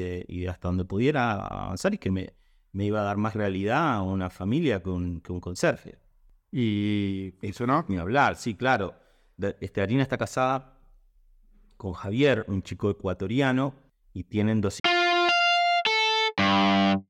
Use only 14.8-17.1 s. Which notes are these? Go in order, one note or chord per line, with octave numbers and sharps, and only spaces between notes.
F4
F5
A4
G2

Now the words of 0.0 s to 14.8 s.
de, y hasta donde pudiera avanzar y que me, me iba a dar más realidad a una familia que un, que un conserje. ¿Y funcionó? Ni hablar, sí, claro. Este, Arina está casada con Javier, un chico ecuatoriano, y tienen dos